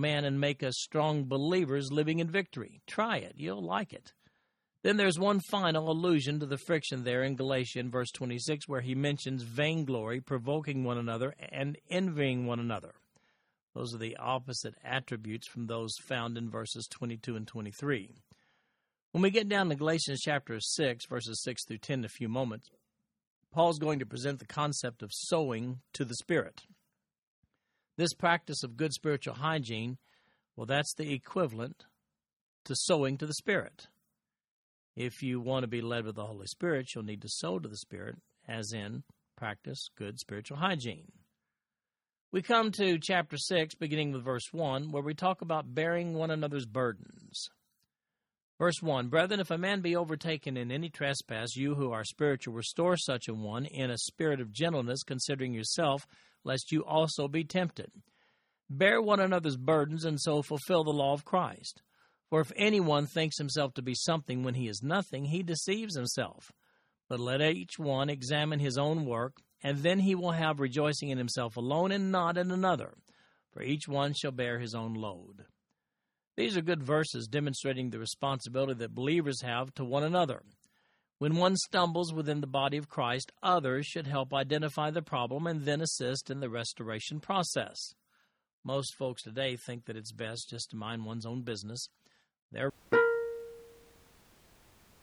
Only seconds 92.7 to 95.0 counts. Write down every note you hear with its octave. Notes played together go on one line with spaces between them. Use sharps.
A#4 B5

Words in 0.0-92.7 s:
man and make us strong believers living in victory. Try it, you'll like it. Then there's one final allusion to the friction there in Galatians, verse 26, where he mentions vainglory, provoking one another, and envying one another. Those are the opposite attributes from those found in verses 22 and 23. When we get down to Galatians chapter 6, verses 6 through 10 in a few moments, Paul's going to present the concept of sowing to the Spirit. This practice of good spiritual hygiene, well, that's the equivalent to sowing to the Spirit. If you want to be led with the Holy Spirit, you'll need to sow to the Spirit, as in practice good spiritual hygiene. We come to chapter 6, beginning with verse 1, where we talk about bearing one another's burdens. Verse 1 Brethren, if a man be overtaken in any trespass, you who are spiritual, restore such a one in a spirit of gentleness, considering yourself, lest you also be tempted. Bear one another's burdens, and so fulfill the law of Christ. For if anyone thinks himself to be something when he is nothing, he deceives himself. But let each one examine his own work, and then he will have rejoicing in himself alone and not in another. For each one shall bear his own load. These are good verses demonstrating the responsibility that believers have to one another. When one stumbles within the body of Christ, others should help identify the problem and then assist in the restoration process. Most folks today think that it's best just to mind one's own business. They're